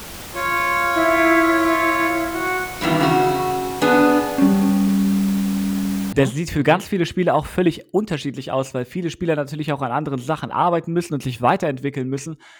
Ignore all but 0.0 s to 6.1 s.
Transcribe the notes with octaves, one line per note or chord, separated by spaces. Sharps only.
F4 C#5
E4
F#4
G2 B2 D#3 E3
C#3 F#4
B3 D4 G#4
G3 C#4